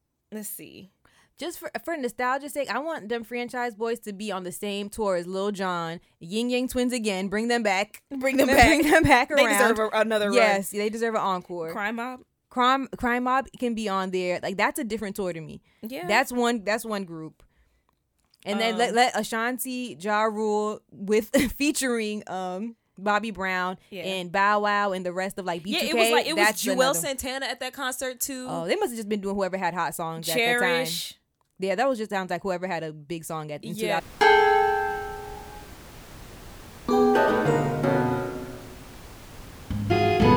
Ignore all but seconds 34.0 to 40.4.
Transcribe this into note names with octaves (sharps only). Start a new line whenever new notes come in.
G#4 A4 G5
B3 G#4 G5 D6
G4 B4 C#5 D#5 E5 A5 F#6 G6
A2 A3 D#4 B4
G#2 B2 D3 G#3 A#4 F5
F2 B2 C#4
G#2
F4 F#4 G#4
D#1 G#2 B3 G#4 A4